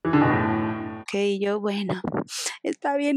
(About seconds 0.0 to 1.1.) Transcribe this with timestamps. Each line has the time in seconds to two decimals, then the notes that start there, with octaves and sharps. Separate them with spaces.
0.05 E3
0.13 D3
0.22 B2
0.30 A2